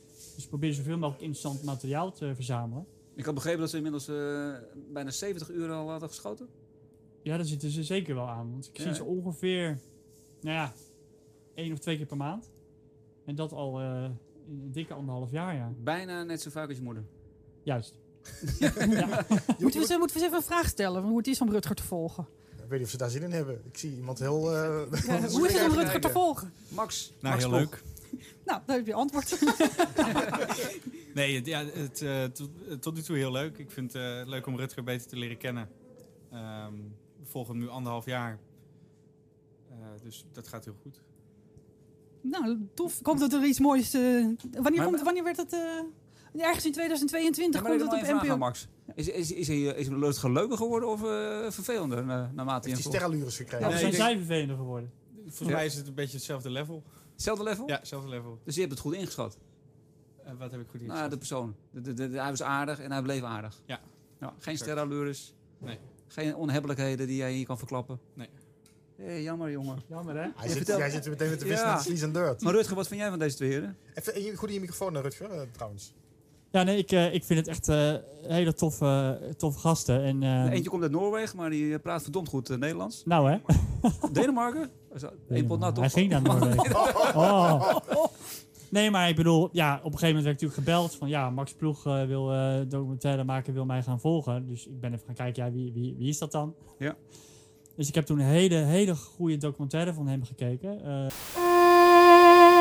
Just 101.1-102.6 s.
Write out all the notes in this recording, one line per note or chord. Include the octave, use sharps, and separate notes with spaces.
F4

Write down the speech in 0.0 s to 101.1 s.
Dus probeer zoveel mogelijk interessant materiaal te verzamelen. Ik had begrepen dat ze inmiddels eh, bijna 70 uur al hadden geschoten. Ja, daar zitten ze zeker wel aan. Want ik Ja. zie ze ongeveer, nou ja, één of twee keer per maand. En dat al eh, in een dikke anderhalf jaar, ja. Bijna net zo vaak als je moeder. Juist. Moeten we, moeten we eens even een vraag stellen hoe het is om Rutger te volgen? Ik weet niet of ze daar zin in hebben. Ik zie iemand heel... eh, Ja, hoe is het om Rutger te volgen? Max. Nou, Max heel leuk. Nou, daar heb je antwoord. Nee, ja, het, eh, tot, tot nu toe heel leuk. Ik vind het eh, leuk om Rutger beter te leren kennen. Ehm, we volgen hem nu anderhalf jaar. Eh, dus dat gaat heel goed. nou, tof. Ik hoop dat er iets moois... eh, wanneer, Maar- komt, wanneer werd het... ergens in 2022 Ja, maar ik komt het op NPO. Max. Is, is, is, hij, eh, is Rutger leuker geworden of eh, vervelender uh, naarmate hij Heeft sterrenlures gekregen. Ja, Nee, zijn zij vervelender geworden. Volgens Ja. mij is het een beetje hetzelfde level. Hetzelfde level? Ja, hetzelfde level. Dus je hebt het goed ingeschat. Eh, wat heb ik goed Nou, ingezet? de persoon. De, de, de- hij was aardig en hij bleef aardig. Ja. Ja, geen sterallures. Nee. Geen onhebbelijkheden die jij hier kan verklappen. Nee. Hé, jammer jongen. Jammer, hè? Hij zit, vertelt- jij zit er meteen met de vis Ja. naar Sleaze Dirt. Maar Rutger, wat vind jij van deze twee heren? Even goed in je microfoon naar Rutger, trouwens. Ja, nee, ik, eh, ik vind het echt eh, hele toffe, toffe gasten. En, eh, Eentje komt uit Noorwegen, maar die eh, praat verdomd goed Nederlands. Nou, hè? Denemarken? Eén pot nat, Hij toch? ging naar Noorwegen. Oh. Nee, maar ik bedoel, ja, op een gegeven moment werd ik natuurlijk gebeld van ja, Max Ploeg wil documentaire maken, wil mij gaan volgen. Dus ik ben even gaan kijken, ja, wie, wie, wie is dat dan? Ja. Dus ik heb toen een hele, hele goede documentaire van hem gekeken.